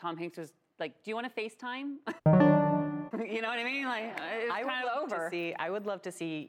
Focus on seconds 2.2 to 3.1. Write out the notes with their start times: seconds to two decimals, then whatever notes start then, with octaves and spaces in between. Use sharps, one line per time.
2.26 D#3
2.33 F#3
2.40 D4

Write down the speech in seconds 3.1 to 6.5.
you know what I mean? Like, it's I would kind love over. to see. I would love to see